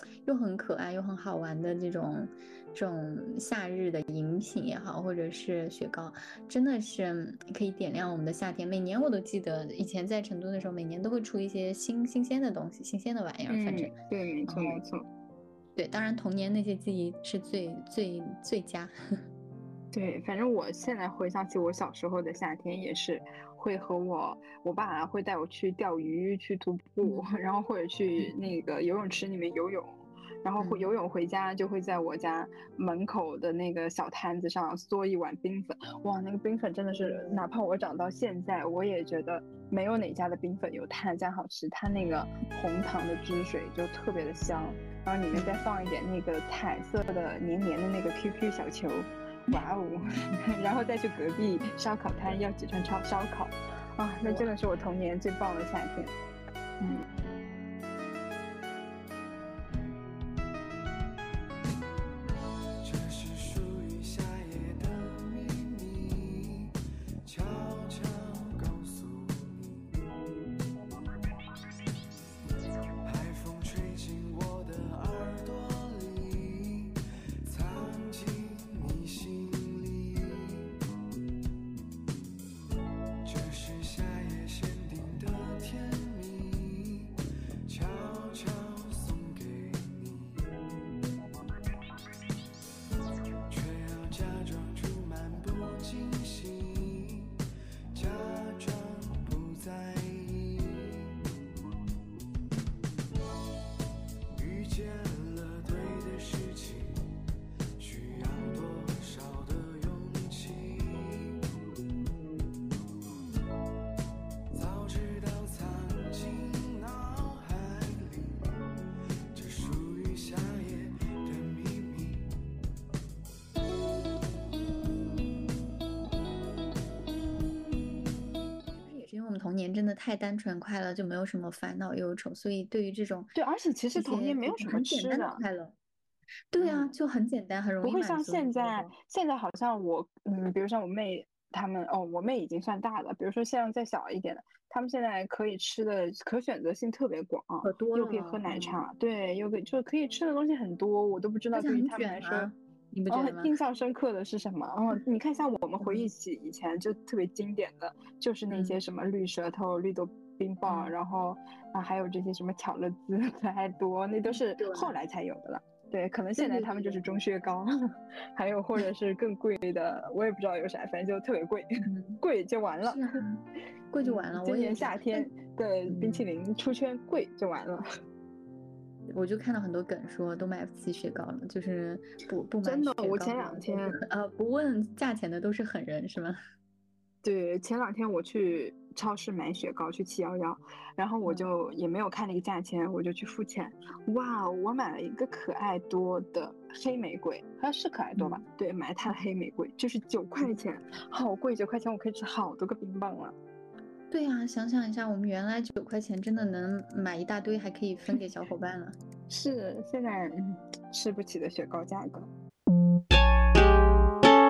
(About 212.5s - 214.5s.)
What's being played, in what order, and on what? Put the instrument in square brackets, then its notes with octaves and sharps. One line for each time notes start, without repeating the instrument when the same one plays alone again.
[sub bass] F3
[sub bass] A#1 [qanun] C#5 G#5 A5
[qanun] G#3 G4
C#4 A4